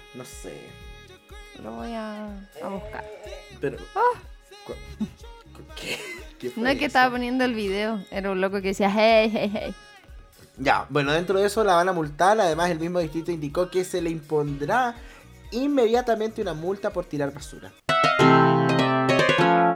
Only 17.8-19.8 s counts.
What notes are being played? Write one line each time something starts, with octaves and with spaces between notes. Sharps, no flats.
E5 F#5
D#5 F5
C3 E3 A3 C4
D#5
D5 E5
C#5 D#5
C5 D5
B4 C#5
F3 A3 C#4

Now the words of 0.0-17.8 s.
No sé. Lo voy a, a buscar. Pero. cu- ¿Qué? ¿Qué fue No es que estaba poniendo el video, era un loco que decía, hey, hey, hey. Ya, bueno, dentro de eso la van a multar. Además, el mismo distrito indicó que se le impondrá inmediatamente una multa por tirar basura.